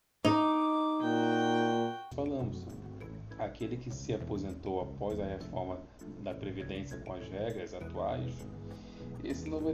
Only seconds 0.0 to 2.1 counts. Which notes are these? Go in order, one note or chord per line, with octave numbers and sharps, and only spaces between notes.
D#4 D6
A#2 F#4 G5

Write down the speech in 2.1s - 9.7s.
falamos. Aquele que se aposentou após a reforma da Previdência com as regras atuais, esse não vai